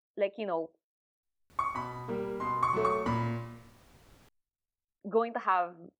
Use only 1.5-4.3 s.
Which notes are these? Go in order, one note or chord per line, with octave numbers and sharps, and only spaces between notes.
C#6
B2 B5
G3 A#3
B2 C6
C#6
F#3 A3
C#6
A#2 B5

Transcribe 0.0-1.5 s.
like, you know,